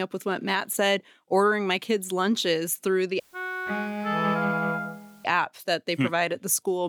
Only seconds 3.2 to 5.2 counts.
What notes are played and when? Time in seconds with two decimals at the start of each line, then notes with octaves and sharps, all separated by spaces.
3.35 F#4
3.67 G#3
4.05 E3 A4
4.36 F5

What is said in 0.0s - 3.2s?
up with what Matt said, ordering my kids' lunches through the